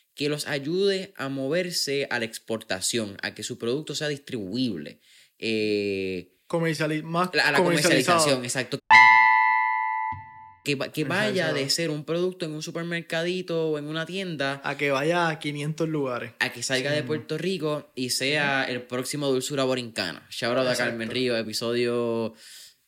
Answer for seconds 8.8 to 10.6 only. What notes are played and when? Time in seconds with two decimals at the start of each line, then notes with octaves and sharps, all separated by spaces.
8.91 A5 B5 B6 C7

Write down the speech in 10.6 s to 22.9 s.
Que, que vaya de ser un producto en un supermercadito o en una tienda A que vaya a 500 lugares. a que salga de Puerto Rico y sea el próximo Dulzura Borincana. Shout out a. Carmen Río, episodio